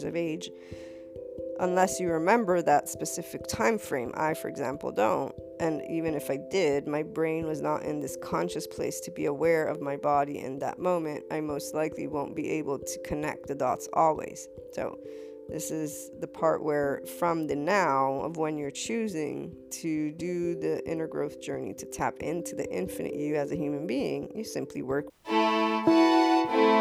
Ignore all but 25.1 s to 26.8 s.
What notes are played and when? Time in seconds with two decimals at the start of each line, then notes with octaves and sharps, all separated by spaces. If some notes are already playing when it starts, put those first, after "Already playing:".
25.26 A3 E4 A4
25.87 E4 F#4 B4 F#5 A5
26.50 A3 C4 E4